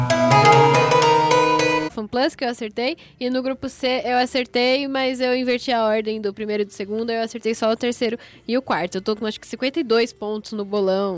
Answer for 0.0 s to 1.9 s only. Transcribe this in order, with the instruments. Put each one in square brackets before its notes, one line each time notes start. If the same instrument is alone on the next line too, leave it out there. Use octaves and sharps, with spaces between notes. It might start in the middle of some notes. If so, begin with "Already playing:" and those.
Already playing: [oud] B2
[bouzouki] E4
[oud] C#3 [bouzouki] G#4
[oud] D#3 [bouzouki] G#4
[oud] C#3 [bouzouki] A#4
[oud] D#3 [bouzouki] B4
[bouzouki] B4
A#4
B4
B4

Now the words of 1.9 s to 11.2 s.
FanPlus que eu acertei. E no grupo C eu acertei, mas eu inverti a ordem do primeiro e do segundo. Eu acertei só o terceiro e o quarto. Eu tô com acho que 52 pontos no bolão.